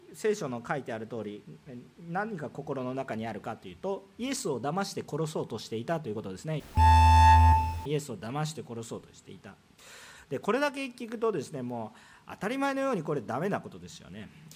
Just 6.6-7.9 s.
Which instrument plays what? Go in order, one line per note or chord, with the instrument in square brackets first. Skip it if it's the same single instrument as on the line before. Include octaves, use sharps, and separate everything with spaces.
[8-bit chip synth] E2 [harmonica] A5